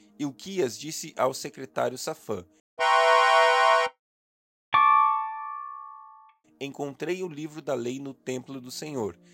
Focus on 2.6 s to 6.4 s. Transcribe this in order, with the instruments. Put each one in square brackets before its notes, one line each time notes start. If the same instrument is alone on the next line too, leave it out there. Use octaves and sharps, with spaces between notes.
[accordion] B4 E5 G5 A#5 C6 C#6
[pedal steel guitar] A5 C#6 D6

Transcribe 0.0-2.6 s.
Ilquias disse ao secretário Safã: